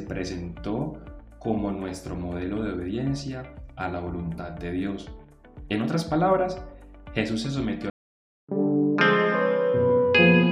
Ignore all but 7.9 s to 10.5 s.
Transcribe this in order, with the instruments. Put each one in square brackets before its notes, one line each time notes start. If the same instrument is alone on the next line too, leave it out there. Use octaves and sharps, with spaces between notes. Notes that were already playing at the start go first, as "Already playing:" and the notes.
[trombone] D3 [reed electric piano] G3
[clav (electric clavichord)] F3 C4 [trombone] G#3
[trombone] B4 [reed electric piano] C#5
[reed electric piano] F#2 B2
[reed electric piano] F3 A#3 B3 [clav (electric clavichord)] G#4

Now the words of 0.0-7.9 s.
presentó como nuestro modelo de obediencia a la voluntad de Dios. En otras palabras, Jesús se sometió